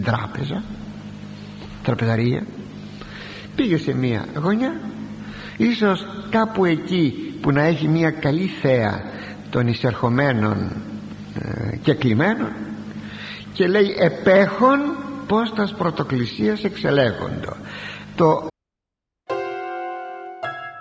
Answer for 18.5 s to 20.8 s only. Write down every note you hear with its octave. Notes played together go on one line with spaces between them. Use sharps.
F4 G4 C5 F#5
F5 E6 G#6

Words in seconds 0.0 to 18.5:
τράπεζα τραπεζαρία. Πήγε σε μία γωνιά. Ίσως κάπου εκεί που να έχει μία καλή θέα των εισερχομένων ε, και κλειμένων και λέει επέχον πως τας πρωτοκλησίας εξελέγοντο το,